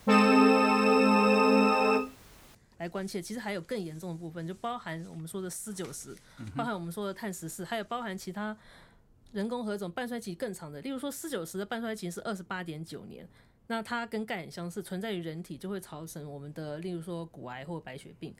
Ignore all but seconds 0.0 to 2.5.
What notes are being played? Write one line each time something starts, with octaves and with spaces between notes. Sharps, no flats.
G#3 C4 A4 D#6 E7